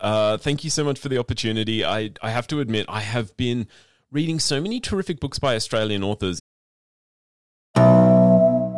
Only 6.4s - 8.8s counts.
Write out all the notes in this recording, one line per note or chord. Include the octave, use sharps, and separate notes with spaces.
B1 E5